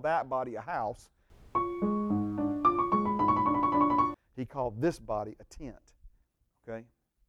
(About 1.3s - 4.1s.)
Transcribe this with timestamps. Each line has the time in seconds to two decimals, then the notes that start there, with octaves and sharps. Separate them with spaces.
1.55 F4 C#6
1.82 G#3
2.10 G#2
2.38 D4
2.64 F4 D6
2.79 C#6
2.92 G#3 C#6
3.05 B5
3.19 G#2 B5
3.28 C#6
3.36 B5
3.46 D4 C#6
3.54 B5
3.63 C#6
3.72 D4 B5
3.81 C#6
3.90 B5
3.98 C#6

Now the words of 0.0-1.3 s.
that body a house.